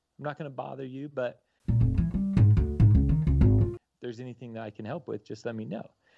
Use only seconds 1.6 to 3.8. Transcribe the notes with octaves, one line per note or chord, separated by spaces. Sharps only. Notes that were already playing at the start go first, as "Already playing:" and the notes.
A#2
F1
E3
G3
G#2
D2
G#2
C#2
D#3
C#2
G#1
F4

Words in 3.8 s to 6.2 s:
if there's anything that I can help with, just let me know.